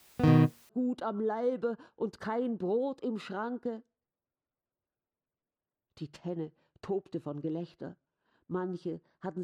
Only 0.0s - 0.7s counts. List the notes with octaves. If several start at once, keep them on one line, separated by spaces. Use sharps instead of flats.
B2 D#3 B3